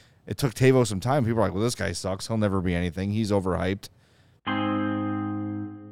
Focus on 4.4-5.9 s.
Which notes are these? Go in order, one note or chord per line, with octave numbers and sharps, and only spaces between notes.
G#2 C4 G#4 C6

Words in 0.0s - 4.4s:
It took Teuvo some time. People are like, well, this guy sucks. He'll never be anything. He's overhyped.